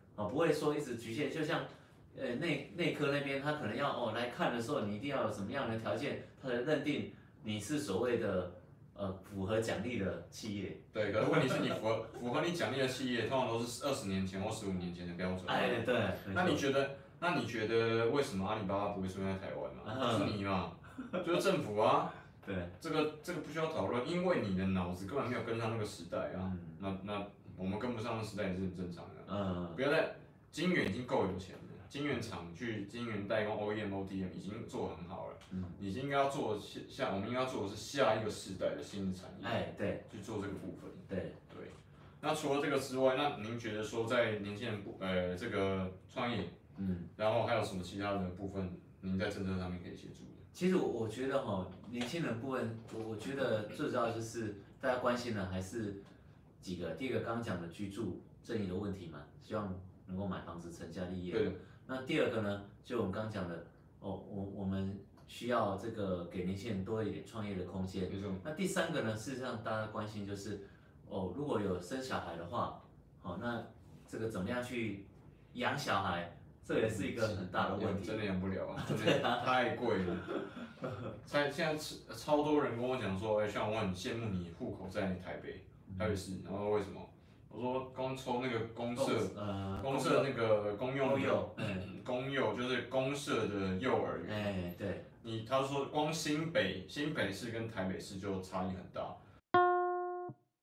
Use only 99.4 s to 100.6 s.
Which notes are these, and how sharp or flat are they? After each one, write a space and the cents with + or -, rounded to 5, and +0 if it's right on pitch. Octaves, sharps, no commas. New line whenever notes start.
F4 +35